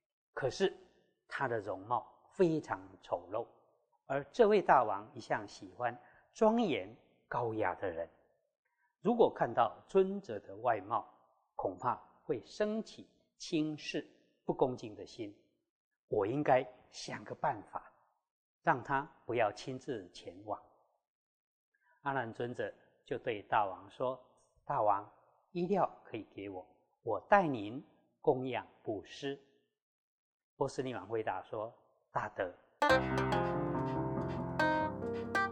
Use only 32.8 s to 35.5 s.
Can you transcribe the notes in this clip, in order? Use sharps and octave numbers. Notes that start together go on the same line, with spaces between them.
D4
C2 C4
C3
G3
F3 G#3
D3
C3
C2
F2
F2
C4 D#4
G2
A#3
A#3
G4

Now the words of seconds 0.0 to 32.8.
可是他的容貌非常丑陋，而这位大王一向喜欢庄严高雅的人。如果看到尊者的外貌，恐怕会升起轻视、不恭敬的心。我应该想个办法，让他不要亲自前往。阿难尊者就对大王说：“大王，衣料可以给我，我代您供养布施。”波斯匿王回答说：“大德，